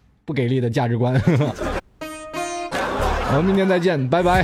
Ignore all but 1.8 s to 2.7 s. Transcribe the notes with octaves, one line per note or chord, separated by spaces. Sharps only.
D#4
D#4 F4